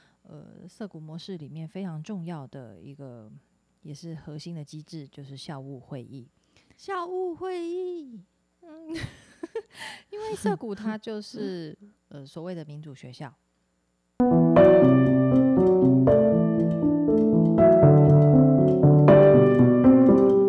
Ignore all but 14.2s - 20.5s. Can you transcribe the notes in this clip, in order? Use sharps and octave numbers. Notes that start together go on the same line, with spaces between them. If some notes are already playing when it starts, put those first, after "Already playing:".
Already playing: B3
E3
F#3 D5
C3
C3
C4
F#3
C3
A3 D5
E3
E3
D4
A3
E3
F#3 E5
D3
D3
C4
F#3
D3
G3 D5
B2
B2
C4
G3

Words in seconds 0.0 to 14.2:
呃色谷模式里面非常重要的一个，也是核心的机制，就是校务会议。校务会议，嗯因为涩谷它就是呃所谓的民主学校，